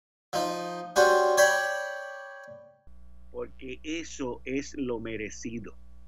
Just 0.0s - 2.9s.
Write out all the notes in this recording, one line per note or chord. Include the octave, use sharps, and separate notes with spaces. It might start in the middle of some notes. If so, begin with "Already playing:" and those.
F3 D#4
G3 C#4 D4 F#4 C5
C#5 D5 G5 A5 B5